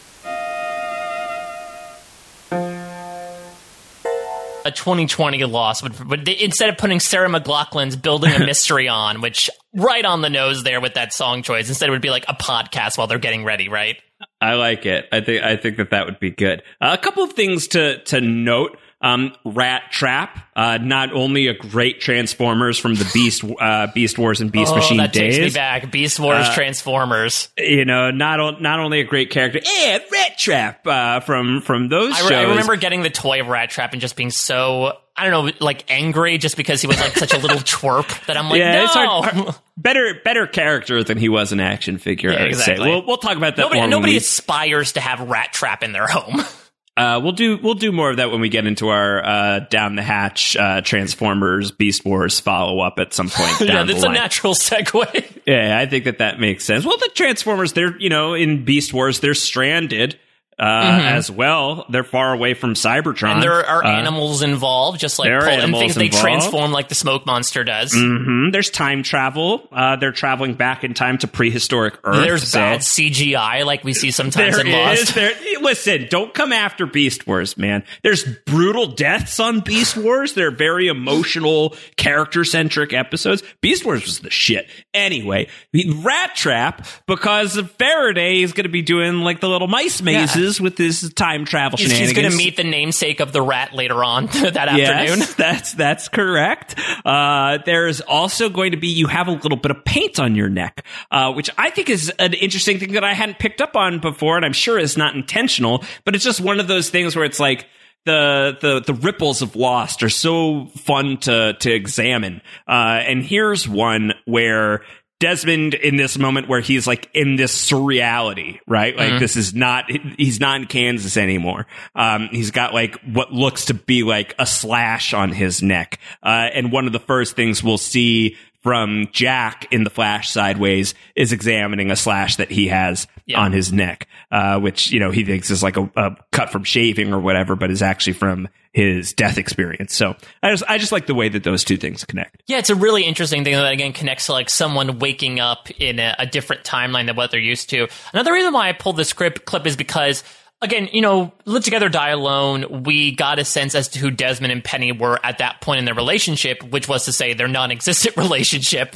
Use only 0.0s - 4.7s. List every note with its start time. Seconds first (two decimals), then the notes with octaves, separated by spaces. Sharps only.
0.25 D#5 F5
2.51 F3
4.05 A#4 C5 E5 F#5 A5